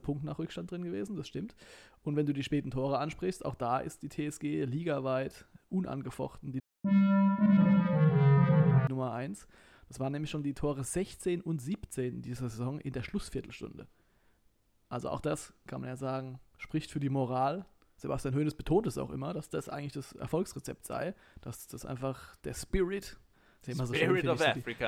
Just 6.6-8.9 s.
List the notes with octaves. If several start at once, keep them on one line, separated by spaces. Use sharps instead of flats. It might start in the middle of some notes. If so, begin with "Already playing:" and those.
G3
G#3
G3
F3
G3
F3
D#3
C#3
F3
D#3
C#3
C3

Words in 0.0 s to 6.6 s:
Punkt nach Rückstand drin gewesen, das stimmt. Und wenn du die späten Tore ansprichst, auch da ist die TSG ligaweit unangefochten die